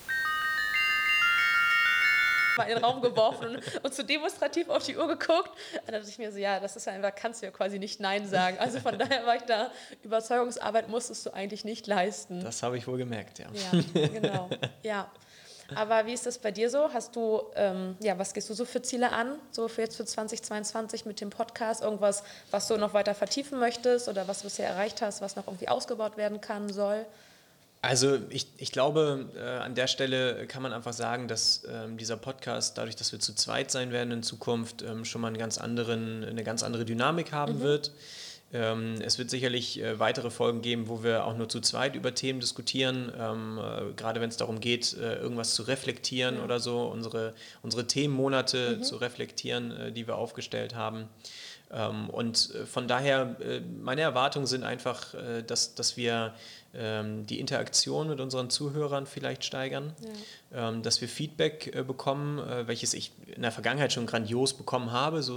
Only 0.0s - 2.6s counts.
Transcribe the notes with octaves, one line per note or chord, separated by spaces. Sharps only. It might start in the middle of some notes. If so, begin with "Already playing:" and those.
G6 A#6
D#6
G6 A#6
A6
C7 F7
A6
C7 F7
F6
A#6 C#7
F6
A#6 C#7
F#6
A6 C#7
F#6
A6 C#7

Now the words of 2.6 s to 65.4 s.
mal in den Raum geworfen und, und so demonstrativ auf die Uhr geguckt. Und da dachte ich mir so, ja, das ist einfach, kannst du ja quasi nicht Nein sagen. Also von daher war ich da, Überzeugungsarbeit musstest du eigentlich nicht leisten. Das habe ich wohl gemerkt, ja. Ja, genau. Ja. Aber wie ist das bei dir so? Hast du, ähm, ja, was gehst du so für Ziele an, so für jetzt für 2022 mit dem Podcast? Irgendwas, was du noch weiter vertiefen möchtest oder was du bisher erreicht hast, was noch irgendwie ausgebaut werden kann, soll? Also ich, ich glaube, äh, an der Stelle kann man einfach sagen, dass ähm, dieser Podcast, dadurch, dass wir zu zweit sein werden in Zukunft, ähm, schon mal einen ganz anderen, eine ganz andere Dynamik haben mhm. wird. Ähm, es wird sicherlich äh, weitere Folgen geben, wo wir auch nur zu zweit über Themen diskutieren, ähm, äh, gerade wenn es darum geht, äh, irgendwas zu reflektieren ja. oder so, unsere, unsere Themenmonate mhm. zu reflektieren, die wir aufgestellt haben. Ähm, und äh, von daher, äh, meine Erwartungen sind einfach, dass, dass wir ähm, die Interaktion mit unseren Zuhörern vielleicht steigern, ja. Ähm, dass wir Feedback bekommen, welches ich in der Vergangenheit schon grandios bekommen habe, so